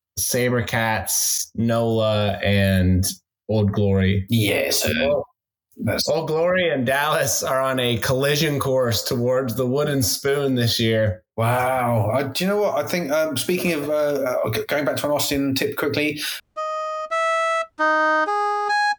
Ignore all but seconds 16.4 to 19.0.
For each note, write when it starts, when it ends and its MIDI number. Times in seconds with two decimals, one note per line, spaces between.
16.57 17.05 75
17.11 17.61 76
17.79 18.24 63
18.27 18.68 68
18.69 18.92 80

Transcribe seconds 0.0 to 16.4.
Sabercats, Nola, and Old Glory. Yes. So, Old Glory and Dallas are on a collision course towards the wooden spoon this year. Wow. I, do you know what? I think, um, speaking of uh, uh going back to an Austin tip quickly,